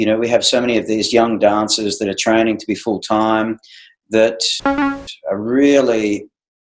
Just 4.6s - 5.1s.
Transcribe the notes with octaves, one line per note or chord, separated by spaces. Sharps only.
C#4
D4
C#4